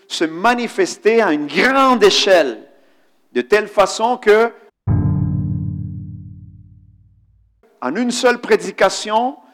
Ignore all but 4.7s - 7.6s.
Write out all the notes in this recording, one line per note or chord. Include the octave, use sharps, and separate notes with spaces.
A1 F#2 A#2 D3